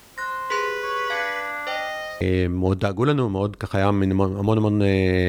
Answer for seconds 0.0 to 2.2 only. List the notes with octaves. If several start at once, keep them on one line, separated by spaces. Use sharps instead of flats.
C5 F#6 A#6
G4 G#4 B4 C6
C#5
D4 F5 G#6 C#7
C5 D#5 G5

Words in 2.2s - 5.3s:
מאוד דאגו לנו, מאוד ככה היה המון המון, המון uh,